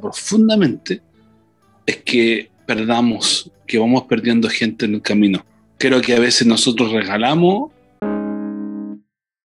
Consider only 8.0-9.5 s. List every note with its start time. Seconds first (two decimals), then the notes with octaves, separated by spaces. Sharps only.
8.02 G#3 C#4 D#4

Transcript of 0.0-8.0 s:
profundamente es que perdamos, que vamos perdiendo gente en el camino. Creo que a veces nosotros regalamos